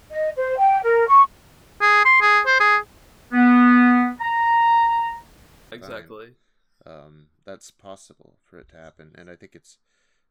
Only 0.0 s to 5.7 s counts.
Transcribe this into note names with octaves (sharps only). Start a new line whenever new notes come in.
D#5
C5
G5
A#4
C#6
G#4
C6
G#4
C5
G#4
B3
A#5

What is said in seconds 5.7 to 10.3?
time. exactly. Um, that's possible for it to happen, and I think it's